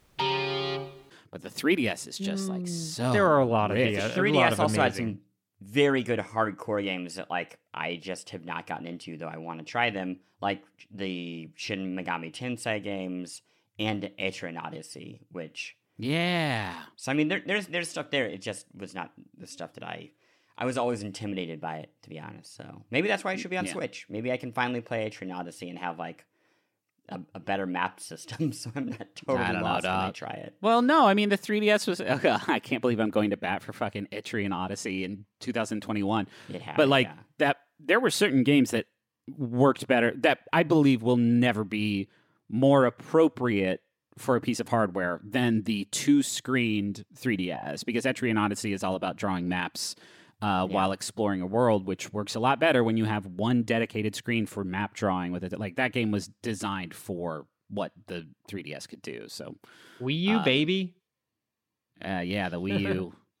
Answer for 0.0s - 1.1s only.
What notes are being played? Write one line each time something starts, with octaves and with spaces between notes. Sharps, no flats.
C#3 F3 G4 A#5